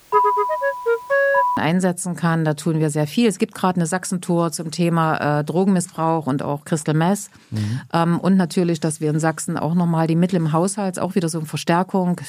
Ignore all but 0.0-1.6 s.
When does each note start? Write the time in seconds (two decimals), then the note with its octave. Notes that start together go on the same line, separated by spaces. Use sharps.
0.12 G#4 B5
0.24 G#4
0.37 G#4
0.49 D#5
0.61 C#5
0.86 A#4
1.10 C#5 C#6
1.34 B5